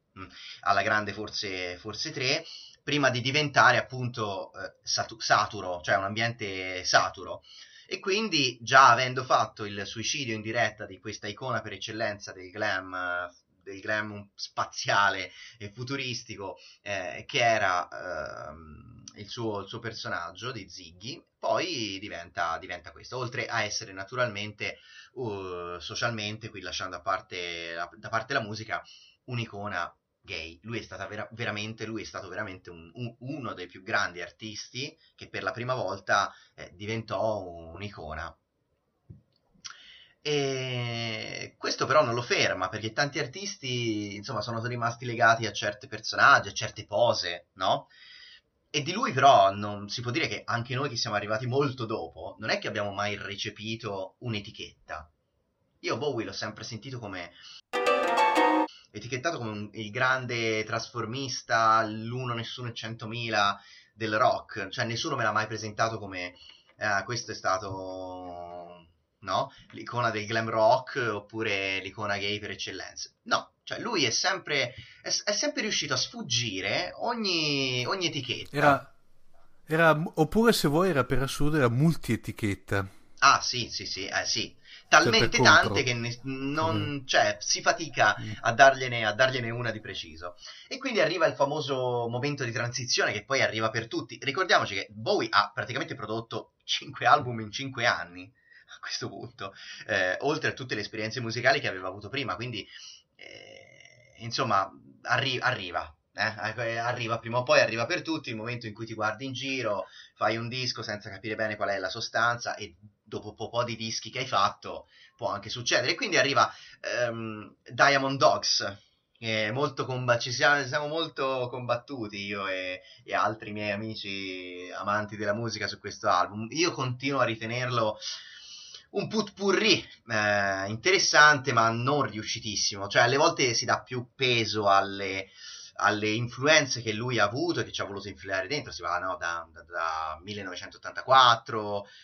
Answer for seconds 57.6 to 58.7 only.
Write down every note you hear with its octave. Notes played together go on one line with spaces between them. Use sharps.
B3 G4
B3 C4 D5
F3 A#3
B2 C#5 A5 C#6
B3 D#4 F#4 C5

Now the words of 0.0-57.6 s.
mm, alla grande forse, forse 3, prima di diventare appunto eh, satu- saturo, cioè un ambiente saturo. E quindi già avendo fatto il suicidio in diretta di questa icona per eccellenza del glam del glam spaziale e futuristico eh, che era ehm, il, suo, il, suo, personaggio di Ziggy, poi diventa, diventa questo, oltre a essere naturalmente uh, socialmente, qui lasciando parte la, da parte la musica, un'icona gay. Lui è, vera- lui è stato veramente un, un, uno dei più grandi artisti che per la prima volta eh, diventò un'icona e questo però non lo ferma perché tanti artisti, insomma, sono rimasti legati a certi personaggi, a certe pose, no? E di lui però non si può dire che anche noi che siamo arrivati molto dopo, non è che abbiamo mai recepito un'etichetta. Io Bowie l'ho sempre sentito come